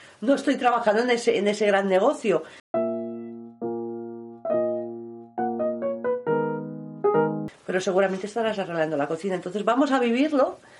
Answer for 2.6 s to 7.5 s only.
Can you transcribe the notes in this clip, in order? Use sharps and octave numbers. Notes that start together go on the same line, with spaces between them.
A#2 A#3 E5
A#2 A#3
E5
A#2 A#3 D#5
A#2 A#3 F#5
D#5
C#5
B4
D#3 G#3 B3 A#4
G#4
D#3 G#3 B3 A#4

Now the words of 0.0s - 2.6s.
no estoy trabajando en ese, en ese gran negocio,